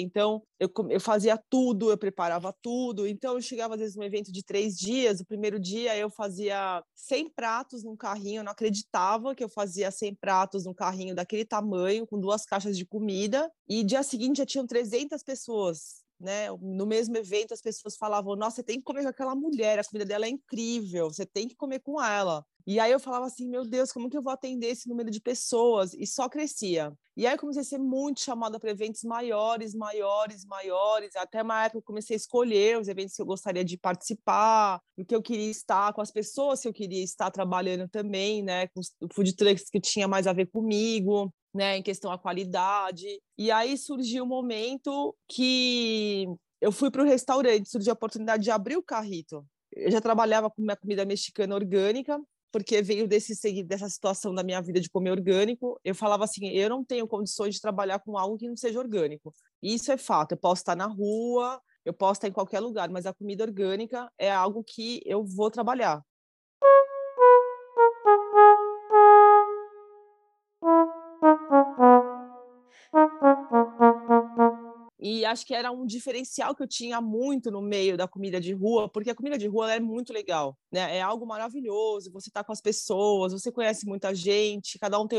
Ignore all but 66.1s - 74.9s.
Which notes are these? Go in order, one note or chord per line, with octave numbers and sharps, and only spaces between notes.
C#5
B4
A#4
G#4
G#4
G#4
E4
D#4
C#4
B3
D#4
C#4
A#3
A#3
A#3
A#3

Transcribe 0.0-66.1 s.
Então eu, eu fazia tudo, eu preparava tudo. Então eu chegava às vezes num evento de três dias. O primeiro dia eu fazia 100 pratos num carrinho. Eu não acreditava que eu fazia 100 pratos num carrinho daquele tamanho, com duas caixas de comida. E dia seguinte já tinham 300 pessoas né? No mesmo evento, as pessoas falavam: Nossa, você tem que comer com aquela mulher, a comida dela é incrível, você tem que comer com ela. E aí eu falava assim: Meu Deus, como que eu vou atender esse número de pessoas? E só crescia. E aí eu comecei a ser muito chamada para eventos maiores, maiores, maiores. Até uma época eu comecei a escolher os eventos que eu gostaria de participar, o que eu queria estar, com as pessoas que eu queria estar trabalhando também, né? Com os food trucks que tinha mais a ver comigo né, em questão à qualidade. E aí surgiu um momento que eu fui para o restaurante, surgiu a oportunidade de abrir o carrito. Eu já trabalhava com minha comida mexicana orgânica, porque veio desse dessa situação da minha vida de comer orgânico. Eu falava assim, eu não tenho condições de trabalhar com algo que não seja orgânico. Isso é fato. Eu posso estar na rua, eu posso estar em qualquer lugar, mas a comida orgânica é algo que eu vou trabalhar.